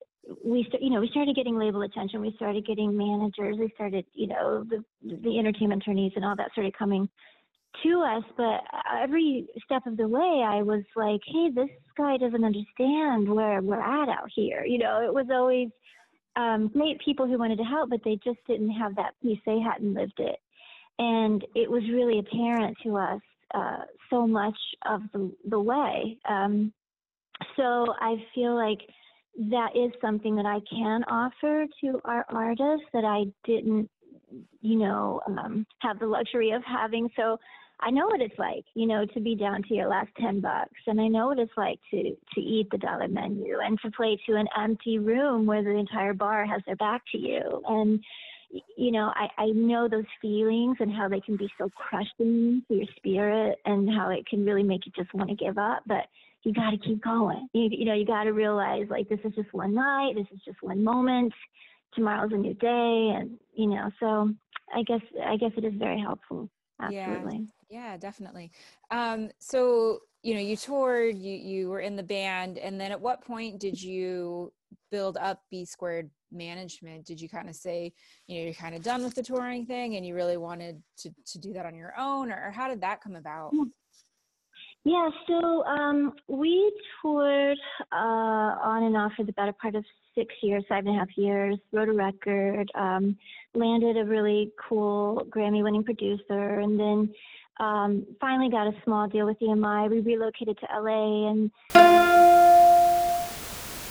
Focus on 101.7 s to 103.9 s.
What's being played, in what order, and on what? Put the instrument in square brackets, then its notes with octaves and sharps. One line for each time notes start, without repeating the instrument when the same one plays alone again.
[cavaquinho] F4 F5